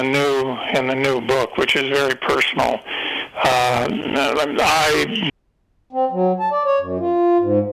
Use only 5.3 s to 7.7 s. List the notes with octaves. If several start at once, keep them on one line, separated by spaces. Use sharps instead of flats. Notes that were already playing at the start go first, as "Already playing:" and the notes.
C4
F#3
A5
D5
C#5
F#2
F4
G#2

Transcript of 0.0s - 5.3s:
new in the new book, which is very personal, uh, I